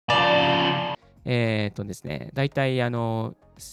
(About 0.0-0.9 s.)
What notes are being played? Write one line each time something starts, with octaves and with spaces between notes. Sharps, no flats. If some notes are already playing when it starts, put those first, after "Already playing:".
C#3 F3 D5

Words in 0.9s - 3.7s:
えー、とですね大体あの